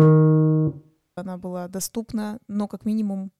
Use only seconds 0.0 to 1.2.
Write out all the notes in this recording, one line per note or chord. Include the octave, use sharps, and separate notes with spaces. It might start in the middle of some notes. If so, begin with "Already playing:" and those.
Already playing: D#3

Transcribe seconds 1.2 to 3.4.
она была доступна, но как минимум